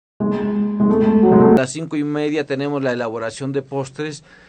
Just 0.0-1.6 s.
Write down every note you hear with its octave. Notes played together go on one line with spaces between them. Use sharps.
G#3
G#3
A3
F#3
G#3
A3